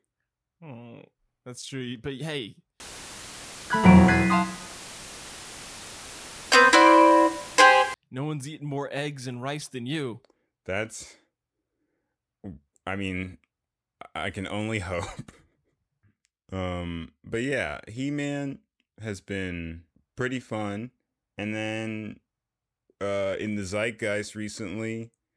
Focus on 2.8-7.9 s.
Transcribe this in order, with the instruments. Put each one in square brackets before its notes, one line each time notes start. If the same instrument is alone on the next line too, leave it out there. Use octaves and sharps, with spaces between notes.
[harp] A3 B5 F#6 G#6
E1 F2 F#3 A#5 D7
E2
F#6 G#6 A6 B6 C7 D#7
F5 A5 C6 D#6
[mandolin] B3 C4 G6
E4 F#4 C5 D5
G4 G#4 C5